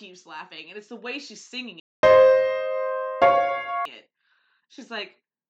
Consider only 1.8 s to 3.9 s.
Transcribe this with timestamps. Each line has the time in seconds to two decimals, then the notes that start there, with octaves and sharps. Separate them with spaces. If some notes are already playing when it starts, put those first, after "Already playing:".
2.03 C5 D#5
3.22 C#5 F5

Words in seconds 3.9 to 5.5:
it. She's like,